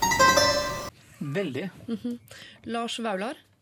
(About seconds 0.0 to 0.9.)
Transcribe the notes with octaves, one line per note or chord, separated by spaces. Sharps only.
A#5
B5
C5
B5
D5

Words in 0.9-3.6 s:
Veldig. Lars Vaular,